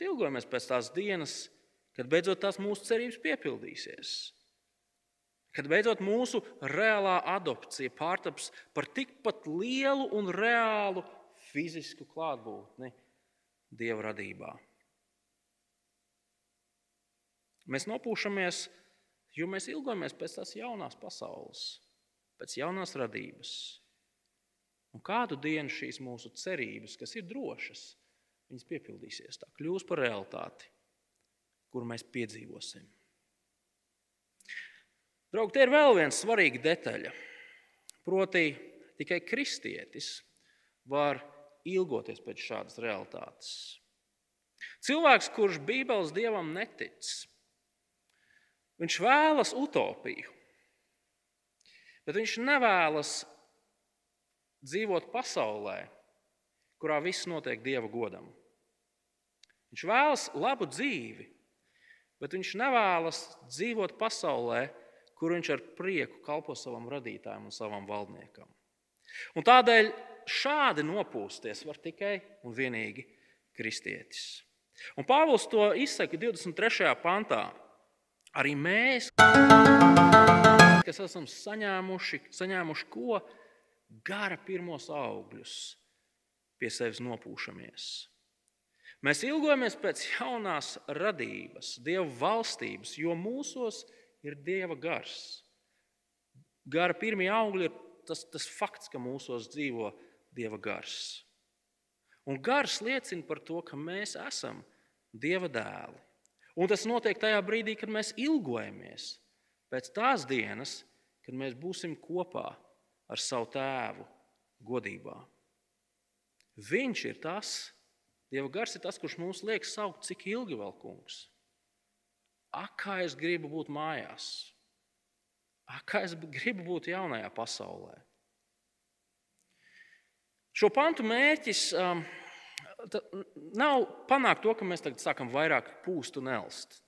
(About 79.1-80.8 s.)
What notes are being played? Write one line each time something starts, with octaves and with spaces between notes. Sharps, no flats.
A3 F#5
C#4
A3
C#4
F3
F3
A3
F3
A3
F3 G#5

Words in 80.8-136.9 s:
kas esam saņēmuši, saņēmuši ko gara pirmos augļus, pie sevis nopūšamies. Mēs ilgojamies pēc jaunās radības, Dieva valstības, jo mūsos ir Dieva gars. Gara pirmie augļi ir tas, tas fakts, ka mūsos dzīvo Dieva gars. Un gars liecina par to, ka mēs esam Dieva dēli. Un tas notiek tajā brīdī, kad mēs ilgojamies pēc tās dienas, kad mēs būsim kopā ar savu tēvu godībā. Viņš ir tas, Dieva gars ir tas, kurš mums liek saukt, cik ilgi vēl kungs. Ak, kā es gribu būt mājās, ak, kā es gribu būt jaunajā pasaulē. Šo pantu mērķis um, nav panākt to, ka mēs tagad sākam vairāk pūst un elst.